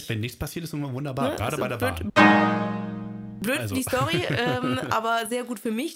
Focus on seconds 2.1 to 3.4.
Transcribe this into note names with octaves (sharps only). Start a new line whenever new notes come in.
A#2 F#3 G#3 D#4 D#5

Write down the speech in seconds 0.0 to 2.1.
Ja, wenn, wenn, nichts passiert, ist immer wunderbar, ne? gerade bei der blöd, Bahn.